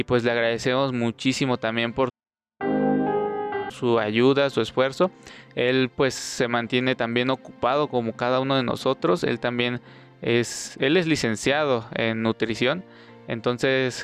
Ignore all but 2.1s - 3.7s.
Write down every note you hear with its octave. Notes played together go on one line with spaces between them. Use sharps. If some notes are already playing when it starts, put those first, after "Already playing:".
D#2 D#3 G#3 C4 G4
G#4
G4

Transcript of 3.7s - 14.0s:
su ayuda, su esfuerzo. Él pues se mantiene también ocupado como cada uno de nosotros. Él también es, él es licenciado en nutrición. Entonces,